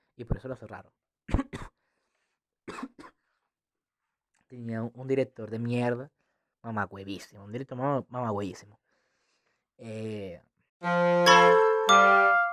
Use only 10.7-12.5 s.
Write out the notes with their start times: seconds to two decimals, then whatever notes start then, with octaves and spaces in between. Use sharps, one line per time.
10.84 F3
11.26 A4 C5 B5 C#6 G#6
11.89 G3 F5 D6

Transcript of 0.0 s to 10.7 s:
Y por eso lo cerraron. Tenía un, director de mierda. Mamá huevísimo. Un director mamá, huevísimo. Eh,